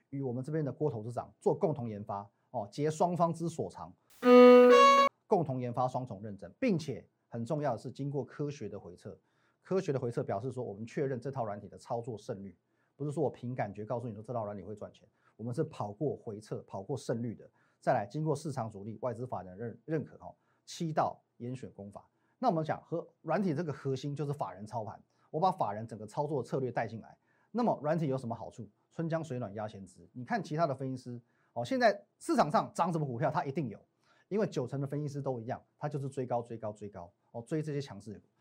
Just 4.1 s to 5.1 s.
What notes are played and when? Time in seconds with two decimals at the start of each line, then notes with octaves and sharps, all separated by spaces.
4.24 B3
4.71 C#5